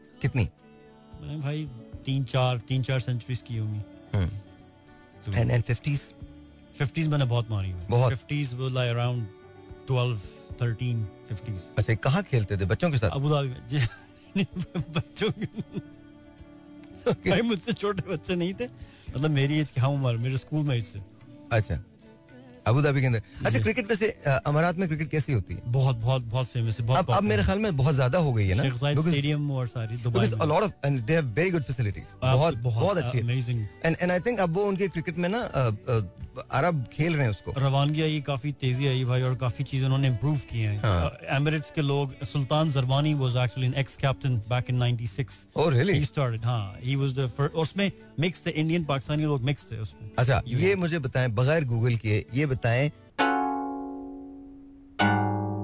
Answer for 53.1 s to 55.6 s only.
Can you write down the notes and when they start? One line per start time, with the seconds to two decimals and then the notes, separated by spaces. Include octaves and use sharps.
53.19 C#4 F4 F#4 A4 B4 C#5
54.99 G#2 G3 F#4 D5 F5 F#5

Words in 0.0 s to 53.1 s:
कितनी? मैं भाई तीन चार तीन चार सेंचुरीज की होंगी। एंड एंड फिफ्टीज फिफ्टीज मैंने बहुत मारी हुई। बहुत। Fifties around twelve thirteen fifties अच्छा कहाँ खेलते थे? बच्चों के साथ? अबू धाबी में। बच्चों के भाई मुझसे छोटे बच्चे नहीं थे। मतलब मेरी एज के हम उम्र मेरे स्कूल में से। अच्छा। अबू धाबी के अंदर। अच्छा क्रिकेट वैसे अ, अमारात में क्रिकेट कैसी होती है? बहुत बहुत बहुत फ़ेमस है अब अब मेरे ख्याल में बहुत ज़्यादा हो गई है ना? स्टेडियम और सारी Dubai a lot of and they have very good बहुत बहुत अच्छी amazing and and I think अब वो उनके क्रिकेट में ना अरब खेल रहे हैं उसको। रवानगी आई काफ़ी तेज़ी आई भाई और काफ़ी चीज़ें उन्होंने इम्प्रूव की हैं। हाँ। एमिरेट्स के लोग Sultan Zarbani was actually an ex captain back in 96 Oh, really? he started हाँ he was the first उसमें मिक्स थे इंडियन पाकिस्तानी लोग मिक्स थे उसमें। अच्छा ये मुझे बताएँ बगैर गूगल किए ये बताएँ